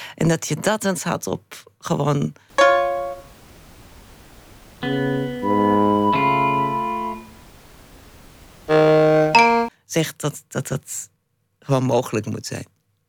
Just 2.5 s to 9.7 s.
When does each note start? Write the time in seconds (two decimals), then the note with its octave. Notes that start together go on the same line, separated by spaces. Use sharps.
2.58 F4 C#5
4.83 C#3 B3
5.43 G#2 B5
6.13 C#3 A3 F4
8.69 D#3
9.35 A#3 A#5 D7